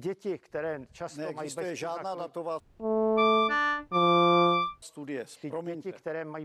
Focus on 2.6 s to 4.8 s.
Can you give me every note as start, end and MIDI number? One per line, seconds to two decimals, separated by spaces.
2.82 3.50 57
3.17 3.47 86
3.49 3.77 62
3.93 4.61 53
3.93 4.67 86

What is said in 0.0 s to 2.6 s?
děti, které často Neexistuje mají žádná datová